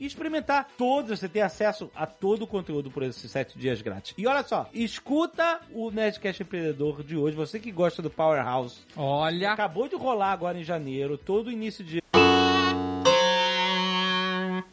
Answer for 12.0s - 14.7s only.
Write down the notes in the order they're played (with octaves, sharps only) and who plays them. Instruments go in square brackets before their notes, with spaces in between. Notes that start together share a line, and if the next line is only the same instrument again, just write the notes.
[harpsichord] F#2 [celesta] F4 A4 E7 [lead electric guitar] F#4
[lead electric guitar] F#3 [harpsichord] C5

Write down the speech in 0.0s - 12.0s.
e experimentar todos, você tem acesso a todo o conteúdo por esses 7 dias grátis. E olha só, escuta o Nerdcast Empreendedor de hoje, você que gosta do Powerhouse, Olha, Acabou de rolar agora em janeiro, todo início de